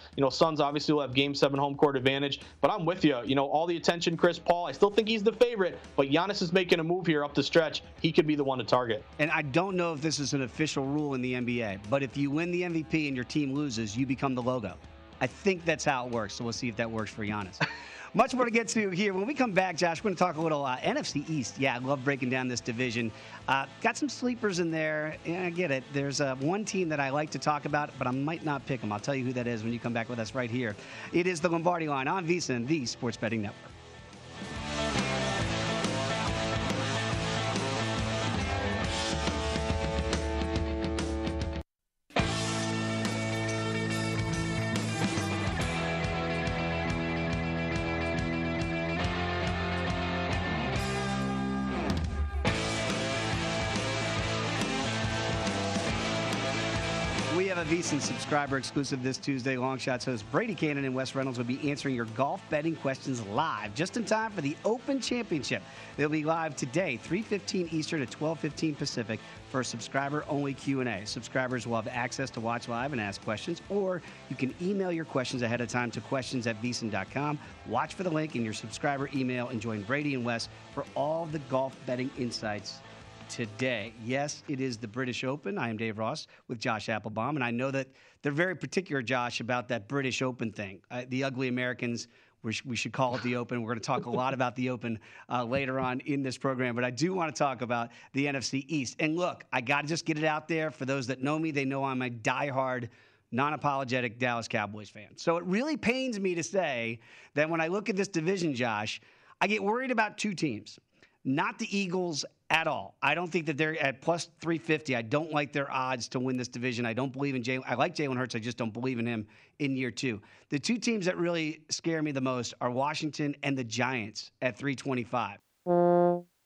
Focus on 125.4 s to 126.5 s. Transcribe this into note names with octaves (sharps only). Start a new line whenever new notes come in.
F3